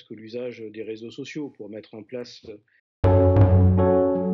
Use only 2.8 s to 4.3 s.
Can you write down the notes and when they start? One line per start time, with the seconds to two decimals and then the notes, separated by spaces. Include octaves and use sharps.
3.04 F#2 C#4 F#4 A4 C#5
3.36 G#2
3.41 F#2 F#3
3.78 C#4 F#4 A4 C#5
4.15 F#3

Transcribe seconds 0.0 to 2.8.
que l'usage des réseaux sociaux pour mettre en place euh,